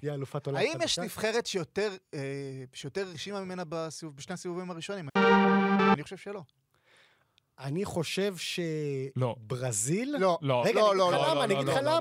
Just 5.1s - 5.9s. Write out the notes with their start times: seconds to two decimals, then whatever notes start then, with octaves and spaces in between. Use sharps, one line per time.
5.15 G3 A#4
5.48 G3
5.79 G3 A4